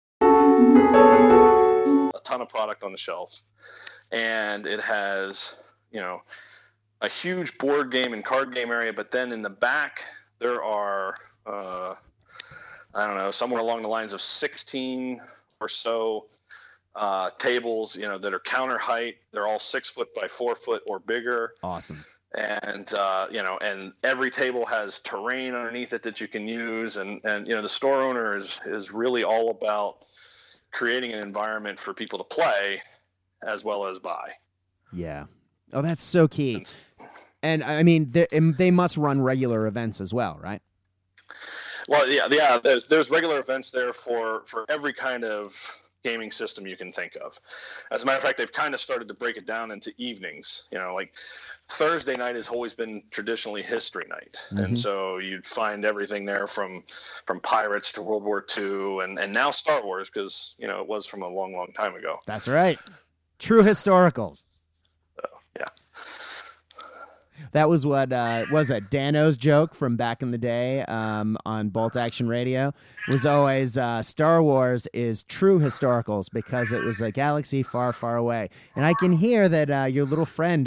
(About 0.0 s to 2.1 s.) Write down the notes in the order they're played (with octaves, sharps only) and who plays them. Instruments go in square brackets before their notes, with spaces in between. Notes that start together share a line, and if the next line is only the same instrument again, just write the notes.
[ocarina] C#4 [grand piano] F#4 A4
[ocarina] C#4
B3
C#4
[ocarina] B3 [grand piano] G#4 B4
[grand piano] A4 C#5
G#4 B4
F#4 A4
[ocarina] C#4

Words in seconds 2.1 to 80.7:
a ton of product on the shelf, and it has you know a huge board game and card game area, but then in the back there are uh, I don't know, somewhere along the lines of 16 or so uh, tables, you know, that are counter height. They're all six foot by four foot or bigger. Awesome. And uh, you know, and every table has terrain underneath it that you can use, and and you know, the store owner is is really all about creating an environment for people to play as well as buy. Yeah. Oh, that's so key. And I mean, they, they must run regular events as well, right? Well, yeah, yeah. There's there's regular events there for for every kind of gaming system you can think of. As a matter of fact, they've kind of started to break it down into evenings. You know, like Thursday night has always been traditionally history night, mm-hmm. and so you'd find everything there from from pirates to World War II, and and now Star Wars because you know it was from a long, long time ago. That's right. True historicals. So, yeah. That was what uh, was a Dano's joke from back in the day um, on Bolt Action Radio. Was always uh, Star Wars is true historicals because it was a galaxy far, far away. And I can hear that uh, your little friend